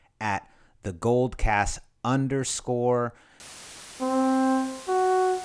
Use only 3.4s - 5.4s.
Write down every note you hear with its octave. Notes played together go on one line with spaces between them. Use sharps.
C4
F#4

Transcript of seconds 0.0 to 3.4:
at the Goldcast underscore.